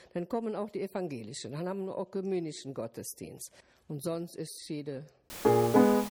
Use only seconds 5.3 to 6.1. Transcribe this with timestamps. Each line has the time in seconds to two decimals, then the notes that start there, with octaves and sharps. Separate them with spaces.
5.45 A#2 G#4
5.74 G#3 B3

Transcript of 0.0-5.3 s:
Dann kommen auch die Evangelischen. Dann haben wir auch ökumenischen Gottesdienst. Und sonst ist jede